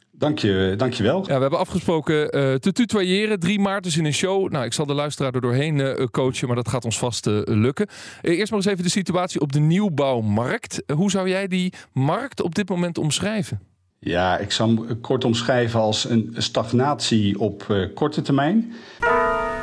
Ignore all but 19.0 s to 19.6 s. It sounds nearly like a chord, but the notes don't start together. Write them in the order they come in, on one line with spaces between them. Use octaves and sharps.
A#4 A3 B3